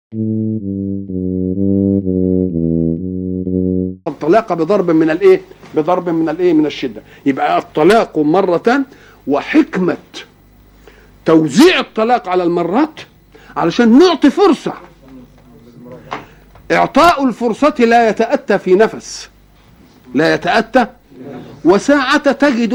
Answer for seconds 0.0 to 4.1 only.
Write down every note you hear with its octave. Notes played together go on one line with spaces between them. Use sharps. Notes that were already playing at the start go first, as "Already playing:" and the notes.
A2
G2
F#2
G2
F#2
E2
F#2
F#2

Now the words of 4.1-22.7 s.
الطلاق بضرب من الإيه؟ بضرب من الإيه؟ من الشدة. يبقى الطلاق مرتان وحكمة توزيع الطلاق على المرات علشان نعطي فرصة. إعطاء الفرصة لا يتأتى في نفس. لا يتأتى. وساعة تجد